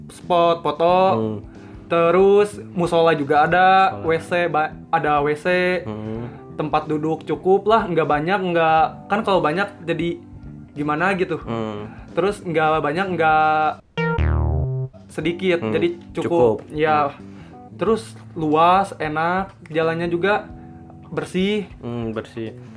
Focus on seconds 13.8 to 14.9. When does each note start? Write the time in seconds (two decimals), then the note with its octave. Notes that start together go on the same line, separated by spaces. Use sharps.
13.97 E3 A#4
14.18 D#2 A#2
14.52 C3